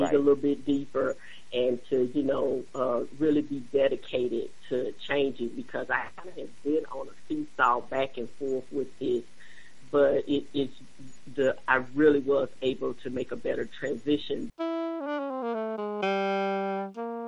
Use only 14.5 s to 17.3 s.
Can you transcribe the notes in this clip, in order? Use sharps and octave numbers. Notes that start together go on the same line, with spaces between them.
E4
C#4
D4
C#4
C4
A#3
A3
G#3
G3
A#3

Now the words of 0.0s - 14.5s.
Right. a little bit deeper and to, you know, uh, really be dedicated to changing because I kind of have been on a seesaw back and forth with this, but it, it's the I really was able to make a better transition